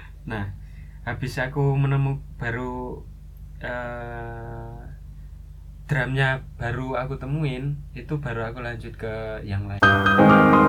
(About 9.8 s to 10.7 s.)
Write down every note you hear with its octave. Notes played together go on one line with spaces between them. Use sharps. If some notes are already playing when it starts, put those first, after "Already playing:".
G2 D#6 G6
D#6 G6
D#3 G#3 C4
D6 F6
C6 D#6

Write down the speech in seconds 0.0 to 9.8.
Nah, habis aku menemu baru eh drumnya baru aku temuin, itu baru aku lanjut ke yang lain.